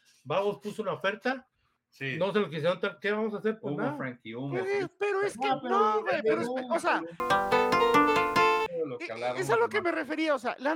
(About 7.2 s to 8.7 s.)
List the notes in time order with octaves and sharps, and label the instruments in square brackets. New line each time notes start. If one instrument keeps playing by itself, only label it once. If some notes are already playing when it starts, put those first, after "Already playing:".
Already playing: [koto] B3 F4
G3
[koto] B3 [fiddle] A4
[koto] F4
[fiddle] A#4
[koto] D4
[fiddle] A4
[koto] F4
[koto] F4 [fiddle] A4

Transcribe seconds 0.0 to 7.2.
Bravos puso una oferta, Sí, no se lo quisieron. ¿Qué vamos a hacer? Pues humo, nada. Frankie, humo. Pero, pero es que No, güey, pero es- o sea,